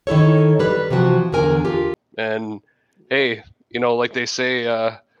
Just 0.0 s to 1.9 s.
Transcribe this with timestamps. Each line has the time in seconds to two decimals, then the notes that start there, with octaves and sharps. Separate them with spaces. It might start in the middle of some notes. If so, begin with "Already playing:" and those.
0.07 D#3 E4 A4 C#5
0.59 G3 B4
0.90 C3 E3 F3 F#4
1.32 E2 D3 A#4 G#5
1.65 F4 G4